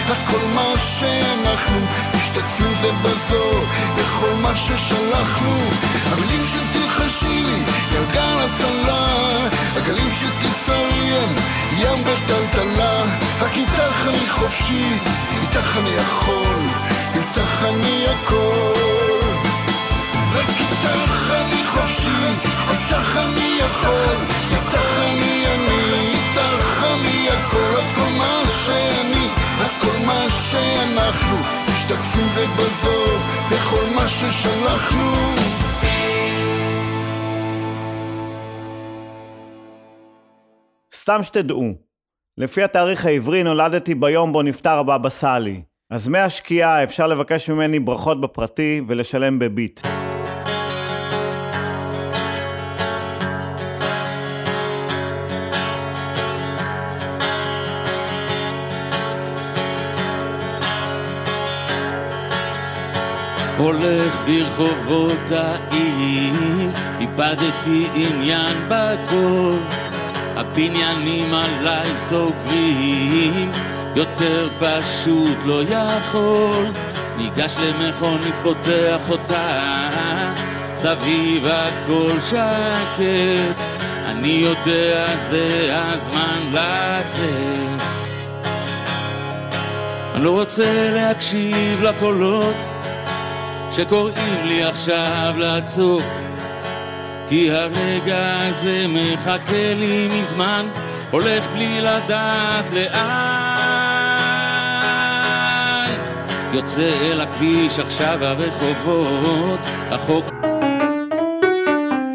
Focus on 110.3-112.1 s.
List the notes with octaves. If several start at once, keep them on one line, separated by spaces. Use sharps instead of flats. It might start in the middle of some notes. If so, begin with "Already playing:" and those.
Already playing: C#2 B2
D#4
C#4
D4
D#4
E4
F#4
D4
C4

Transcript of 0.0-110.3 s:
את כל מה שאנחנו, משתתפים זה בזו, בכל מה ששלחנו, המילים שתלחשי לי, גלגל הצלה, הגלים שתסערי הם ים בטלטלה, רק איתך אני חופשי, איתך אני יכול, איתך אני הכל. רק איתך אני חופשי, איתך אני יכול, איתך אני, שאנחנו, משתתפים זה בזו, בכל מה ששלחנו. סתם שתדעו, לפי התאריך העברי נולדתי ביום בו נפטר הבבא סאלי, אז מהשקיעה אפשר לבקש ממני ברכות בפרטי ולשלם בביט. הולך ברחובות העיר, איבדתי עניין בכל. הבניינים עליי סוגרים, יותר פשוט לא יכול. ניגש למכונית, פותח אותה, סביב הכל שקט. אני יודע זה הזמן לצאת. אני לא רוצה להקשיב לקולות שקוראים לי עכשיו לעצור. כי הרגע הזה מחכה לי מזמן הולך בלי לדעת לאן. יוצא אל הכביש עכשיו הרחובות רחוק